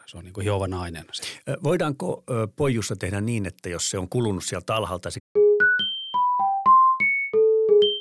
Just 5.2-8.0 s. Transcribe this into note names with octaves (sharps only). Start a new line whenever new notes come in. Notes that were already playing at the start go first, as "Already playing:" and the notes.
G#4
F#6
G7
B5
G5
C6
C#7
A4
G#4
G7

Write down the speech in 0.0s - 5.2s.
Se on niin kuin hiova nainen. Se. Ö, Voidaanko ö, pojussa tehdä niin, että jos se on kulunut sieltä alhaalta ja se